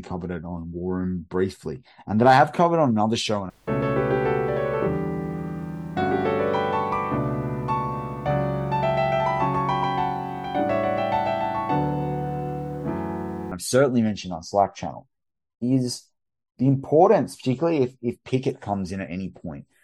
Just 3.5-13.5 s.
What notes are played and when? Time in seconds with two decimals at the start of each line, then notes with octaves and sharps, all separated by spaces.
3.67 C#2 B2 A3 C#4 A4 C#5
3.82 A4 C#5
3.96 G4 B4
4.11 G4
4.25 F#4 A4
4.48 D5
4.56 C#5
4.65 B4
4.73 A4
4.82 E2 D3 G3 G4
5.97 G2 D3 A3 C#4 F#4
6.11 G4
6.25 A4 C#5
6.39 B4 D5
6.53 G5 B5
6.73 A5 C#6
6.92 B5 D6
7.11 C#2 B2 A3 D4
7.68 A5 C#6
8.26 C#2 C#3 F#3 D5 F#5
8.72 A5
8.83 E5 G5
8.97 E5 G5
9.12 E5 G5
9.20 A5
9.26 G5 B5
9.40 C#3 F#3 C#4 A5 C#6
9.54 A5 C#6
9.69 G5 B5
9.83 G5 B5
9.97 F#5 A5
10.44 G5
10.55 A2 G3 D4 D5 F#5
10.69 C#5 E5
10.83 D5 F#5
10.97 E5 G5
11.12 F#5 A5
11.26 E5 G5
11.41 F#5 A5
11.54 A5 C#6
11.69 D2 D3 F#3 B3 D4 F#5 A5
12.84 F#2 E3 A3 C#4